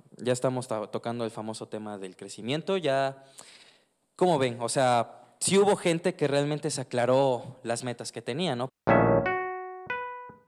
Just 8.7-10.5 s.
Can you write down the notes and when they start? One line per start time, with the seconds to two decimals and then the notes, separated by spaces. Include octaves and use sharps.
8.87 A#1 A2 D#3 C#4 E5
9.26 F#4
9.90 B4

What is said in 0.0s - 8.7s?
ya estamos ta- tocando el famoso tema del crecimiento. Ya, ¿cómo ven? O sea, sí hubo gente que realmente se aclaró las metas que tenía, ¿no?